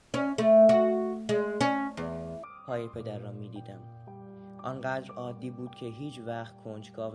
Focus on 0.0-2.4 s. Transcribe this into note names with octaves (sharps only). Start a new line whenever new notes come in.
C#4
A3
F#4
G#3
C#4
E2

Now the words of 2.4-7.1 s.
پای پدر را می دیدم. آنقدر عادی بود که هیچ وقت کنجکاو